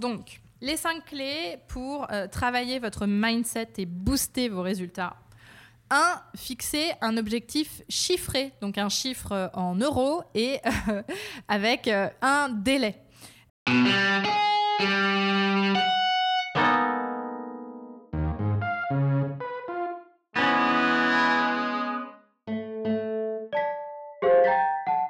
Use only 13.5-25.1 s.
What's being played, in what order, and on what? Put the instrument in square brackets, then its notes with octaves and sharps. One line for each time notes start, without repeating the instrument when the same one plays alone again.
[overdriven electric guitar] B2
G3
G#4
G3
F#5
[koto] G#3 A#3 B3 D#4 A4
[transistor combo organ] D#2
G#2
F5
C#3
B4
F4
[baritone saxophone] E3 [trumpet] G#3 [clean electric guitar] B3 C#4
[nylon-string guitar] A3
A3
[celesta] D5 A5 B6
G4 G#4 C5 F5
G5 A#5 G6 A6 B6
F#5 A5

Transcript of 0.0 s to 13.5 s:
donc, les 5 clés pour euh, travailler votre mindset et booster vos résultats un, fixer un objectif chiffré, donc un chiffre euh, en euros et euh, avec euh, un délai.